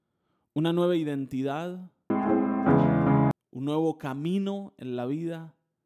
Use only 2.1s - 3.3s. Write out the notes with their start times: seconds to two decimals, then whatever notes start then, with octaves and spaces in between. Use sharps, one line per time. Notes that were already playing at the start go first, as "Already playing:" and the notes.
Already playing: A2 G#3 C4
2.25 A2 G#3 C4
2.66 E2 C#3 G#3
3.06 C#3 G#3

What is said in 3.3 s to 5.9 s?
un nuevo camino en la vida,